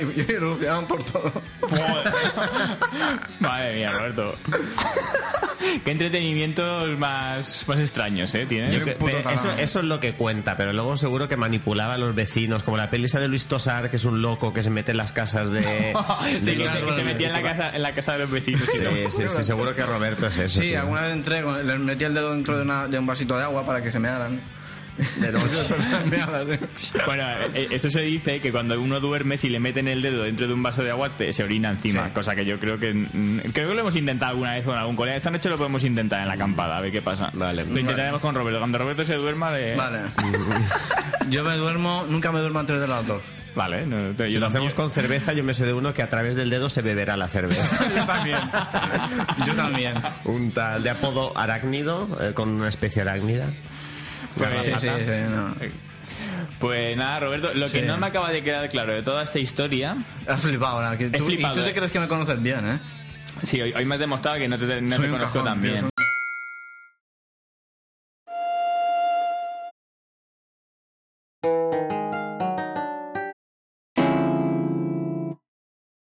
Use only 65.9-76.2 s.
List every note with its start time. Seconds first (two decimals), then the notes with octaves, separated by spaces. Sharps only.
65.98 F6 C7 C#7
68.31 F5
71.43 E3
71.72 D#3
71.90 G#3
72.12 F5
72.40 F#3
72.58 D#4
72.76 D4
73.15 G4
73.98 D3 F3 G#3 C4 C#4 E4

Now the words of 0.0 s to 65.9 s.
y, y por todo. Joder. Madre mía, Roberto. Qué entretenimientos más, más extraños, ¿eh? Tienes. Eso, eso es lo que cuenta, pero luego luego seguro que manipulaba a los vecinos, como la peli esa de Luis Tosar, que es un loco que se mete en las casas de... Sí, de que los- se, que se metía en la casa, en la casa de los vecinos. Sí, sí, sí, seguro que Roberto es eso. Sí, tío. alguna vez entré, les metí el dedo dentro de, una, de un vasito de agua para que se me hagan. De. Bueno, eh, eso se dice que cuando uno duerme, si le meten el dedo dentro de un vaso de agua, te- se orina encima. Sí. Cosa que yo creo que. mm, Creo que lo hemos intentado alguna vez con algún colega. Esta noche lo podemos intentar en la acampada, a ver qué pasa. Vale. Lo intentaremos con Roberto. Cuando Roberto se duerma, le. Vale. Yo me duermo, nunca me duermo antes de las dos. Vale, no, te- Si yo lo también. hacemos con cerveza, yo me sé de uno que a través del dedo se beberá la cerveza. Yo también. Yo también. Un tal de apodo arácnido, eh, con una especie arácnida. Pues, Sí, sí, sí. no. Pues nada, Roberto, lo que no me acaba de quedar claro de toda esta historia. Has flipado ahora. Que tú, flipado, y tú te eh. crees que me conoces bien, ¿eh? Sí, hoy, hoy me has demostrado que no te, no te conozco tan bien.